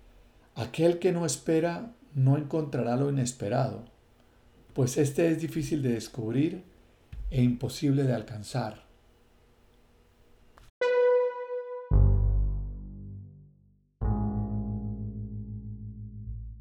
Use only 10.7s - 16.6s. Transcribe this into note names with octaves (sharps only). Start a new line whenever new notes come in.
B4
G1
A1 G#2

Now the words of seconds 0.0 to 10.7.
aquel que no espera no encontrará lo inesperado, pues este es difícil de descubrir e imposible de alcanzar.